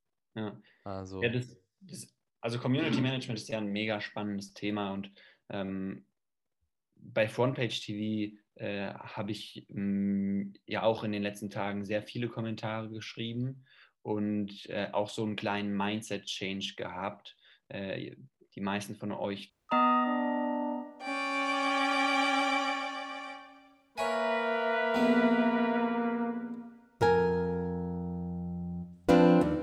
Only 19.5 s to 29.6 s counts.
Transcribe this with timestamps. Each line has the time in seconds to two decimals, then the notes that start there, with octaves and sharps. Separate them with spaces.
19.71 B3 D#5 A#5 D#6
20.06 D4
21.03 C#4 D5 G5
23.98 A#3 A#4 B4 C#5 E5 G#5
24.94 A#1 F2 B3
27.01 F2 A#4 G#5
29.09 F3 C4 D4 F4 B4
29.41 D#2